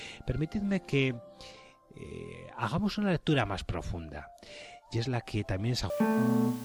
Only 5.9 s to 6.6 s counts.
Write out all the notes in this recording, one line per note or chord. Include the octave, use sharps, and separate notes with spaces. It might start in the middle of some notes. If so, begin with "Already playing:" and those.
Already playing: D5
A3
B2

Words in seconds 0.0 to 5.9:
permitidme que eh, hagamos una lectura más profunda, y es la que también San